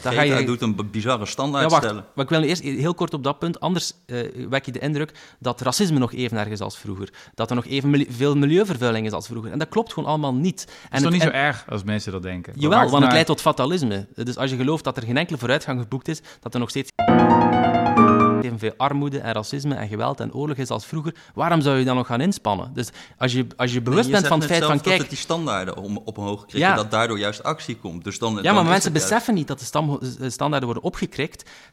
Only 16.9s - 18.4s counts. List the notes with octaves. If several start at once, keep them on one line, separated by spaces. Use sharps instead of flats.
F5
A#2 F3 B3 D#4 F#5
G#5
A#5
G#5
F#5
F5
F5
G#5
A#2 G#3 D#4 D6
D#6
D6